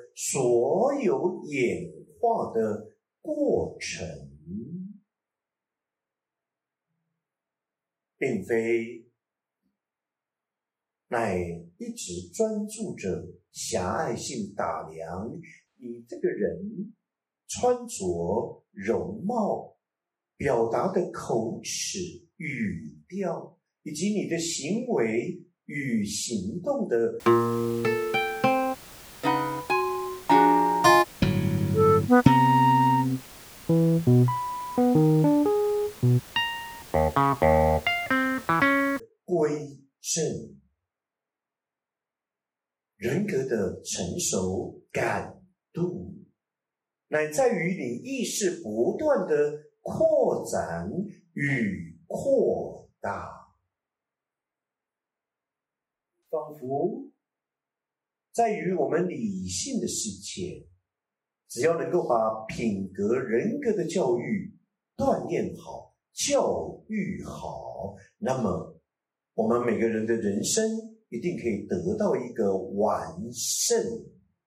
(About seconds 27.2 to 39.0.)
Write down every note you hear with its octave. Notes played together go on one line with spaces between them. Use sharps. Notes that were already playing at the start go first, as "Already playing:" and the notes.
A#2
A4
G5
C4
C#3 D#4 B4 F#5 B5
F#4 G#5 C6
F3 D4 F#4 G#4 G#5 A#5
F4 D#5 G#5
G1 A2 F#3
A4
B3
C3 B3 A#5
E3
B2
B5
B3
D#3
D4
G#4
B2
A#5
D#2
C#3
D#2
F5
C4
E3
C#4